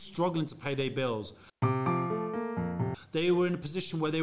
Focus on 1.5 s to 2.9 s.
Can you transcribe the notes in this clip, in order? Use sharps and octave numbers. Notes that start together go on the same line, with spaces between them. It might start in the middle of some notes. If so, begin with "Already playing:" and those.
C3 D6
F3 D6
A3
A#3
F2
C3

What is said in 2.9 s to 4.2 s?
They were in a position where they